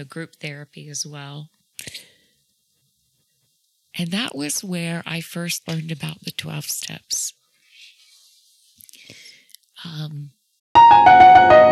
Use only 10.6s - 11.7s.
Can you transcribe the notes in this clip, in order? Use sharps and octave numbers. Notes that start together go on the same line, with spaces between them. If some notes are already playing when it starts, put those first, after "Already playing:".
A#5
G#5
F#5
F#5
F#5
D#5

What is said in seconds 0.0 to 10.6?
group therapy as well. And that was where I first learned about the 12 steps. Um,